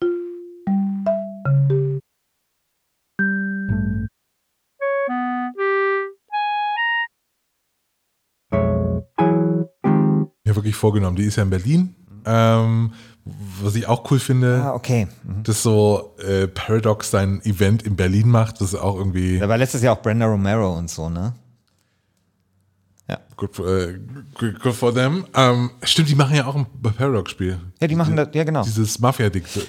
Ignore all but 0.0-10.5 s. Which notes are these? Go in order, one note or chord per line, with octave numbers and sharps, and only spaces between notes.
F4
G3
E5
C#3
G4
G3 G6
A1 G2 A3
C#5
B3
G4
G#5
A#5
B1 F2 G#3 C#5 E5
E3 F#3 E4 G#4 G#5 B5
D#3 F3 G#3 C4 G4